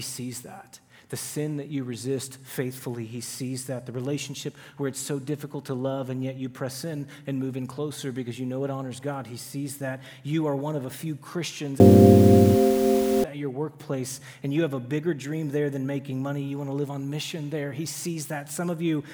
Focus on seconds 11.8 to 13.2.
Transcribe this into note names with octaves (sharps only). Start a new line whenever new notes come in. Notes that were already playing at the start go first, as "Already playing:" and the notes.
Already playing: G2 A#2 A3 C4 G4 C5 F5